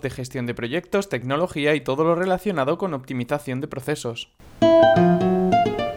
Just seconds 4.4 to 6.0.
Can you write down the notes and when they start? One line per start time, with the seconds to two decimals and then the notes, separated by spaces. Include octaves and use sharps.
4.62 E4
4.82 G5
4.96 F3
5.21 F#3
5.52 F5
5.66 G#4
5.79 D5